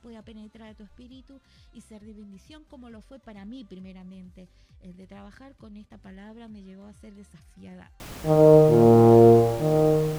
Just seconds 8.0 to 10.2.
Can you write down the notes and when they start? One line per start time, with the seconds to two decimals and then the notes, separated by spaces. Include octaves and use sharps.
8.25 D#3
8.70 A#2
9.60 D#3